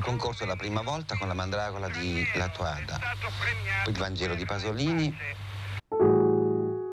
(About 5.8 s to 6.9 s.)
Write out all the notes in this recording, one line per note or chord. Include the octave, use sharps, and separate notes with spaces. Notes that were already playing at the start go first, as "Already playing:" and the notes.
A4
A2 E3 G3 F#4 G#4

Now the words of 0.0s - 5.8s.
concorso la prima volta con la mandragola di La Toada, il Vangelo di Pasolini